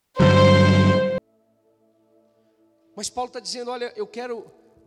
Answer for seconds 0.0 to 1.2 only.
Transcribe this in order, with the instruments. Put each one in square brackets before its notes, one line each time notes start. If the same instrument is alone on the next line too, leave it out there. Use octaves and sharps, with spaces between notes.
[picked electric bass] G2 D3 F#3 [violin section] C5